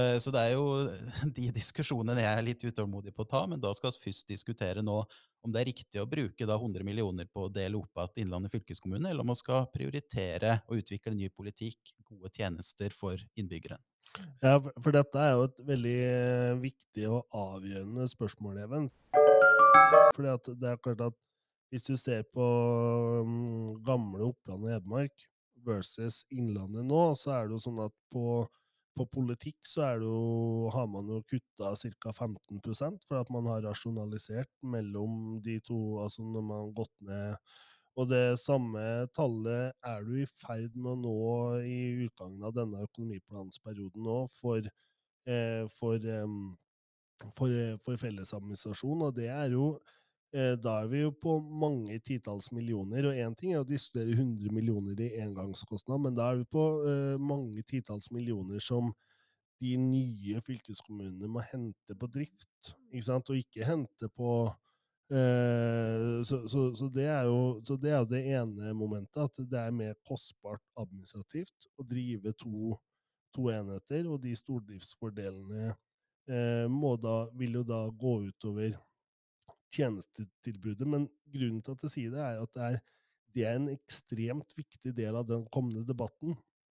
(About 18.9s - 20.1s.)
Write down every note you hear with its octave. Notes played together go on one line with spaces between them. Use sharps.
A4 D5 F#5
C#5
F6
D6
G5 E6 G#6 C#7
A#4 D5 D#5 C#6 D#6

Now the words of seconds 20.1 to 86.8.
For det er klart at hvis du ser på um, gamle Oppland og Hedmark versus Innlandet nå, så er det jo sånn at på på politikk så jo, har man jo kutta ca. 15% for at man har rasjonalisert mellom de to, altså når man har gått ned Og det samme tallet er du i ferd med å nå i utgangen av denne økonomiplansperioden nå for, eh, for, eh, for, for fellesadministrasjon, og det er jo Eh, da er vi jo på mange titalls millioner. Og én ting er å diskutere 100 millioner i engangskostnad, men da er vi på uh, mange titalls millioner som de nye fylkeskommunene må hente på drift, ikke sant? og ikke hente på uh, så, så, så, det jo, så, det er jo, det ene momentet, at det er mer kostbart administrativt å drive to, to enheter, og de stordriftsfordelene uh, da, vil jo da gå utover tjenestetilbudet. Men grunnen til at jeg sier det, er at det er, det er en ekstremt viktig del av den kommende debatten.